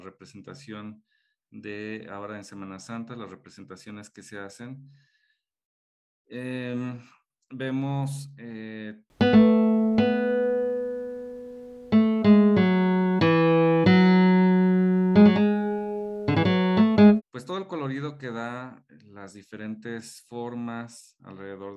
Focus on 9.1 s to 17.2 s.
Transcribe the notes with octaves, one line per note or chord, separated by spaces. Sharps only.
B3
A3
B3
A3
G#3
F#3
E3
F#3
G#3
F#3
G#3
D3
E3
F#3
A3
G#3